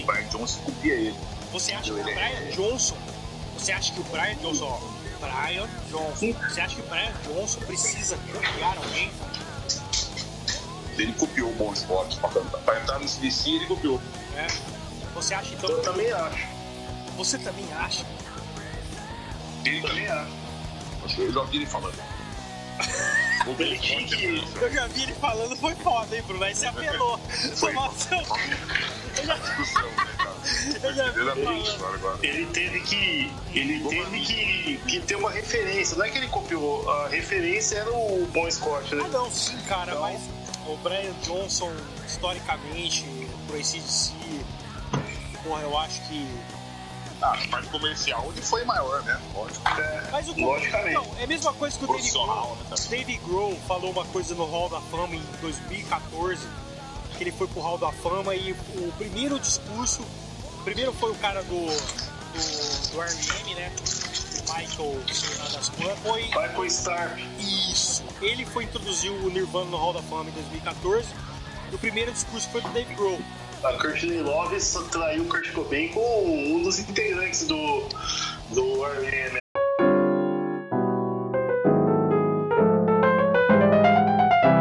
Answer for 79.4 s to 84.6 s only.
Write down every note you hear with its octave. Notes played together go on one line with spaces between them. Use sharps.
C#5
D3 G3 C4 F4 C#5
B2 G3 B3 E4
C5
B4
G#2 D#3 F#3 B3 E4 G#4
A4
G#4
A#4
G#2 F3 A3 A4
A4
C5
C#5
B4
G#2 E3 G3 C5
D5
D#5
F5
F#5
G5
F#5
F5
C3 E3 G3 E5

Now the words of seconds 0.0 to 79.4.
Brian Johnson copia ele. Você acha que o Brian é... Johnson, você acha que o Brian Johnson, Brian Johnson. Você acha que o Brian Johnson precisa copiar alguém? Ele copiou o Bon Scott para entrar no CDC, ele copiou. É. Você acha então? Eu que... também acho. Você também acha? Ele também acha. Eu já vi ele falando. ele tinha que... Eu já vi ele falando, foi foda, hein, Bruno? Aí você apelou. Foi. Nossa. Eu já... Ele teve que. Ele teve que, que ter uma referência. Não é que ele copiou, a referência era o Bon Scott, né? Ah, não, sim, cara, então... mas o Brian Johnson, historicamente, pro ACDC, porra, eu acho que. Ah, a parte comercial ele foi maior, né? Lógico. É, mas o Logicamente. Não, é a mesma coisa que o David Grohl. Né, David Grohl falou uma coisa no Hall da Fama em 2014, que ele foi pro Hall da Fama e o primeiro discurso Primeiro foi o cara do, do, do R.E.M., né? Michael, das foi... Michael Starr. Isso. Ele foi introduzir o Nirvana no Hall da Fama em 2014. E o primeiro discurso foi do Dave Grohl. A Courtney Love traiu o Kurt Cobain com um dos integrantes do, do R.E.M.